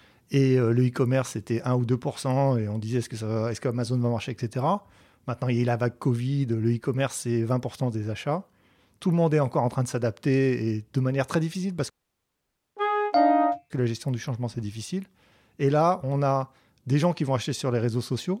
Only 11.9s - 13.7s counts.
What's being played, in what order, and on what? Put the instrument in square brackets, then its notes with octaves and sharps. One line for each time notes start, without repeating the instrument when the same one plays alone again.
[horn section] G#4
[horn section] D4 D#4 [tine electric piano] F5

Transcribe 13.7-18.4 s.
que la gestion du changement, c'est difficile. Et là, on a des gens qui vont acheter sur les réseaux sociaux.